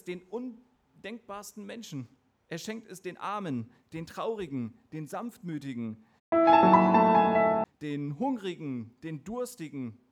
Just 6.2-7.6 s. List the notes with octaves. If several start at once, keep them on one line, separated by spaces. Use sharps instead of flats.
E4
G#5
A5
F#3
B5
A3 A5
G#5
A3
E5